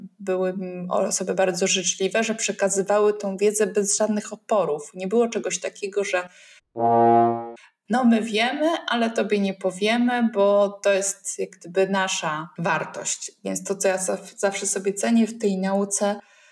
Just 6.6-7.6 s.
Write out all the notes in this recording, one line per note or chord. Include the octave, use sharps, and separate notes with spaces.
A#2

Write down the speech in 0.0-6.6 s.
były osoby bardzo życzliwe, że przekazywały tą wiedzę bez żadnych oporów. Nie było czegoś takiego, że